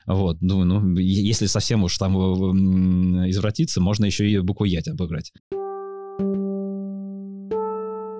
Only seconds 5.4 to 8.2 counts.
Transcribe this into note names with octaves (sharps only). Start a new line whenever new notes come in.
G4
G3
G3
A4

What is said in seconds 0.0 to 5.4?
Вот, думаю, ну, если совсем уж там извратиться, можно еще и букву Ять обыграть.